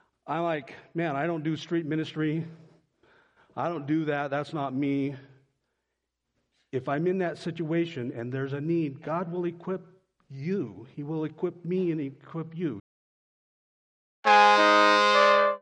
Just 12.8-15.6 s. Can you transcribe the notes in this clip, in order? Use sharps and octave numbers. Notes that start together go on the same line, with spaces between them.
G#3 C5 G#5
D#4
D5